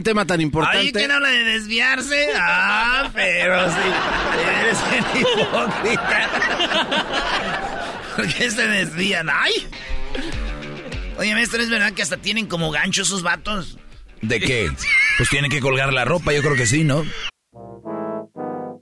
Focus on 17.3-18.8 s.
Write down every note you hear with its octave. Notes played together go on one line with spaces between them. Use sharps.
C2 A#2
A2 E3 G#3 A3 D#4 E4
G#2 D#3 F3 G3 B3